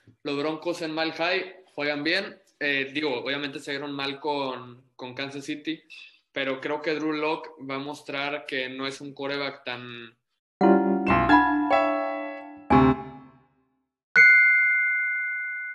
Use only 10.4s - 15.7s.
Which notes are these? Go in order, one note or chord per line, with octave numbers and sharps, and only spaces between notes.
G3 C#4 E4 F4 F#5
B1 C6 E7
D4 F5 F#5 A5 B5 G#6
C#5 E5 G5
D2 C3 G#5 A5 C#6
F#6 C7 C#7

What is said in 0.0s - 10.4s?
Los Broncos en Mal High juegan bien. Eh, digo, obviamente se dieron mal con, con Kansas City, pero creo que Drew Locke va a mostrar que no es un coreback tan.